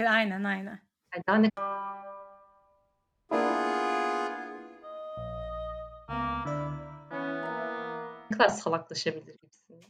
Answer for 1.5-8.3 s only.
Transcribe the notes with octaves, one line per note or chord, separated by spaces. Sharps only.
G3
A#3 B3 D4 E4 F4 G#4
D#5
A#1
C#2 A#3 B3
D3 E4 D5
E3 B3 C#4
A#3 E5 A#5